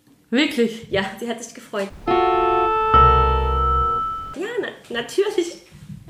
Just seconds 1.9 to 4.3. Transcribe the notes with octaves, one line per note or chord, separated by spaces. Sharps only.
F4 F#4 A4
C2 B2 A#4 E6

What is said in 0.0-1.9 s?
Wirklich? Ja, sie hat sich gefreut.